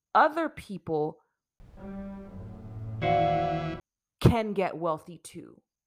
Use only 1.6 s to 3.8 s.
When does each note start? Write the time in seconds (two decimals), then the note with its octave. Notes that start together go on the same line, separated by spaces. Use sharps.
1.78 G3
2.29 F#2 A2
3.02 D#2 E3 F#4 C5 D5 F5 F#5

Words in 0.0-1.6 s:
other people